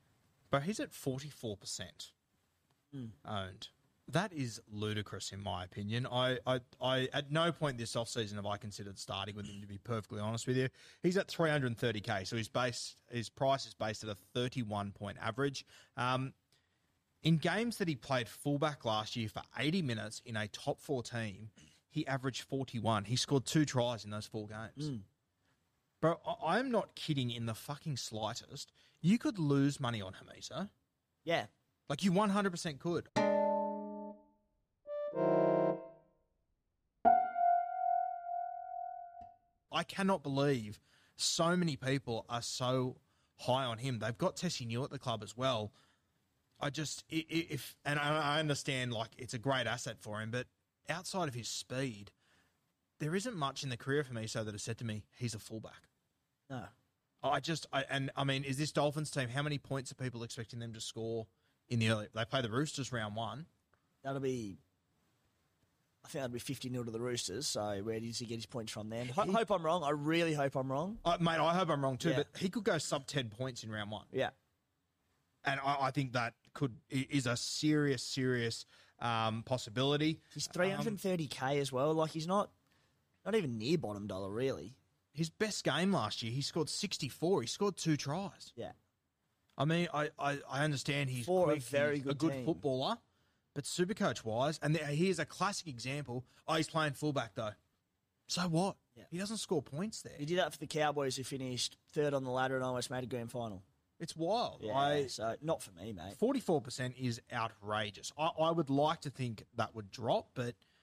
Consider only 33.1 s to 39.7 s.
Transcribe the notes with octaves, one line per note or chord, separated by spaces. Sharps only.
G#3 D4
D5
D#3 F#3 E4 A#4 C5
F5 F#5